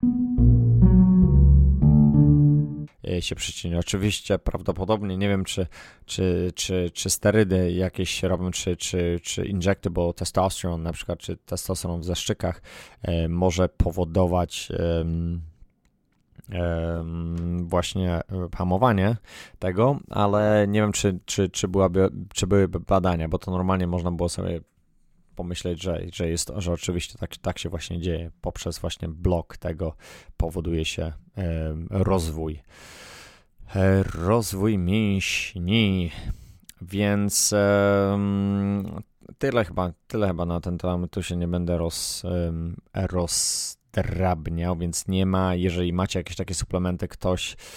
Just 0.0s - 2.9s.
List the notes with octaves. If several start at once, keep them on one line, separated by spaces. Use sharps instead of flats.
B3
A#1
F#3
C#2
D2
D3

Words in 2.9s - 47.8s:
e, się przyczynić. Oczywiście prawdopodobnie, nie wiem czy, czy, czy, czy sterydy jakieś robią, czy, czy, czy injectable testosterone na przykład, czy testosteron w zaszczykach e, może powodować właśnie e, hamowanie tego, ale nie wiem, czy, czy, czy, byłaby, czy były badania, bo to normalnie można było sobie pomyśleć, że, że jest że oczywiście tak, tak się właśnie dzieje. Poprzez właśnie blok tego powoduje się rozwój. E, rozwój mięśni. Więc tyle chyba, tyle chyba na ten temat. Tu się nie będę roz, roz drabniał, więc nie ma, jeżeli macie jakieś takie suplementy, ktoś